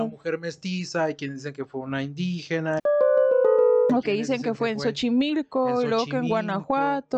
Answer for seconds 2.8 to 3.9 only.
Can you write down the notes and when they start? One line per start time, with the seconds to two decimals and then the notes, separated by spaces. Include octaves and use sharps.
2.85 D5
3.01 C5
3.17 C5
3.31 B4
3.45 A4
3.59 B4